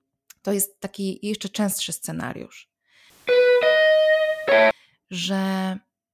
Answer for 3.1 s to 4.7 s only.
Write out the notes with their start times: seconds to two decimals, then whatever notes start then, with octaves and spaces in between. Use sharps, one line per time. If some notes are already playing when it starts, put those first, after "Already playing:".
3.29 B4
3.63 D#5
4.49 E4 C#5